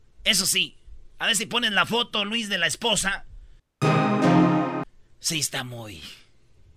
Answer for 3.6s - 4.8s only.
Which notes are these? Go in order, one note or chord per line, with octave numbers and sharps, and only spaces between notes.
C3 D#3 G#3 C4 D#6
C#3 F3 C4 D#4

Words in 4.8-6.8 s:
Sí, está muy.